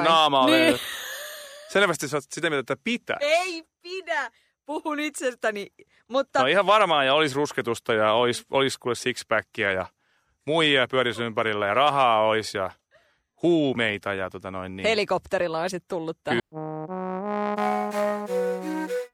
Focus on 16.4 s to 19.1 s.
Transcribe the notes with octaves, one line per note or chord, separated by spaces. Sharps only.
D#3
F#3
G#3
G#3 F#5
G#3 D#5
F#3 B4
D#4
B4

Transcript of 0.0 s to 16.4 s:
niin naama niin. Selvästi sä oot sitä mieltä, että pitää. Ei pidä. Puhun itsestäni. Mutta... No ihan varmaan ja olisi rusketusta ja olisi, olisi kuule sixpackia ja muijia pyörisi ympärillä ja rahaa olisi ja huumeita ja tota noin niin. Helikopterilla olisi tullut tähän.